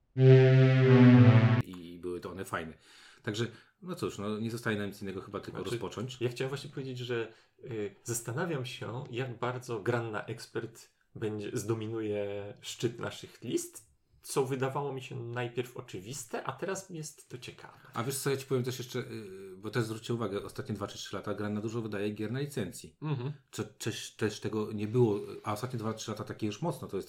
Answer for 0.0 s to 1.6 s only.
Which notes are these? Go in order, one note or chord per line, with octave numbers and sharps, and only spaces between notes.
C3
C3
B2
A2